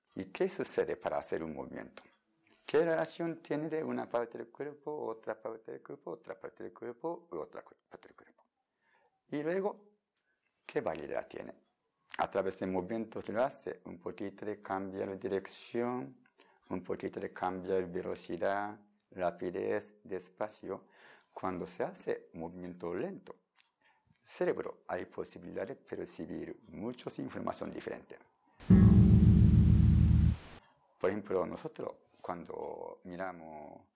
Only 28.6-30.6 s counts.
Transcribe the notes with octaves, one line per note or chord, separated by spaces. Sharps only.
D#1 A1 G#2 F#3